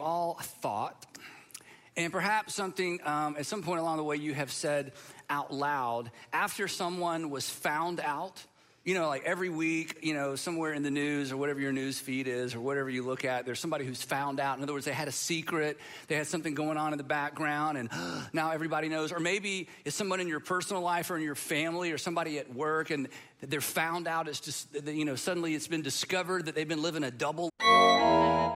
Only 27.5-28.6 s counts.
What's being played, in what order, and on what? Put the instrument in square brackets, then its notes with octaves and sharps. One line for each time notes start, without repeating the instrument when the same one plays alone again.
[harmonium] F#2 A#3 [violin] C#6 B6
[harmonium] E2 E4 G#5 [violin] A#3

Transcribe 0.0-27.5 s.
all thought, and perhaps something um, at some point along the way you have said out loud after someone was found out. You know, like every week, you know, somewhere in the news or whatever your news feed is or whatever you look at, there's somebody who's found out. In other words, they had a secret, they had something going on in the background, and now everybody knows. Or maybe it's someone in your personal life or in your family or somebody at work, and they're found out. It's just, you know, suddenly it's been discovered that they've been living a double